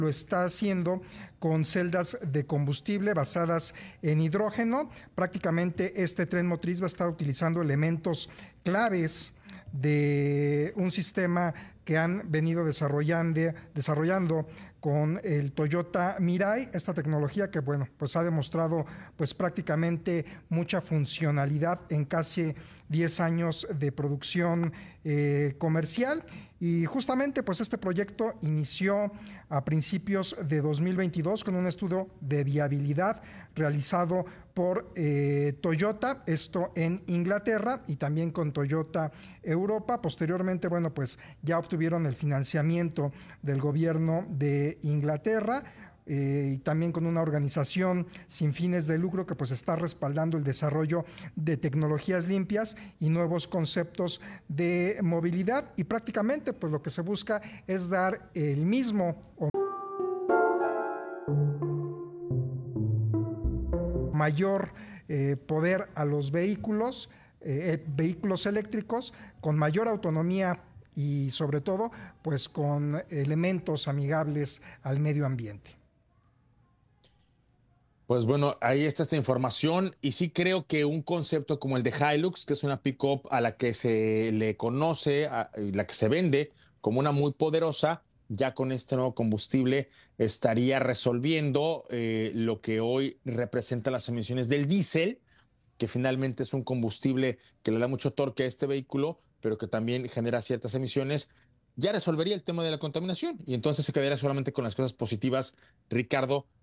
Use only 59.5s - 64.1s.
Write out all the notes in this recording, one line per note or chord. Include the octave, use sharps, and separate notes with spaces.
G4
F#4
D#4 F4 F#4 A4 C#5 F5
E5 G5 G#5
D3
F4
C3
A2
E4
C2
F3
C3